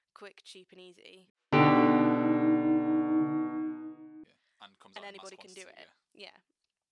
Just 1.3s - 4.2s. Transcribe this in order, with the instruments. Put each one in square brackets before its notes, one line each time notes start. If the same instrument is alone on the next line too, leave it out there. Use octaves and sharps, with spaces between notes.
[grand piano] B2 [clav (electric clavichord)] D3 G4 [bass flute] D#4